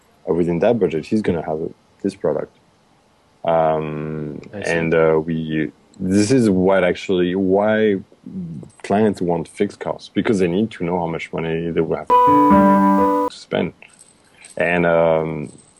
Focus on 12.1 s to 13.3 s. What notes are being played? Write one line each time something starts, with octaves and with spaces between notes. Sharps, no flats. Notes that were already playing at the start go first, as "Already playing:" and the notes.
Already playing: B3 B5
D3
G3
D4
B3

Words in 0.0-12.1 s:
uh, within that budget, he's going to have this product. Um, and uh, we this is what actually why clients want fixed costs because they need to know how much money they will have